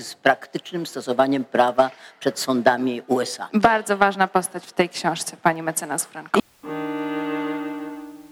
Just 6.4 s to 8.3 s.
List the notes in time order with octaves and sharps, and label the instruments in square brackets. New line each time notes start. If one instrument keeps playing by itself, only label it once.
[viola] D#3 D4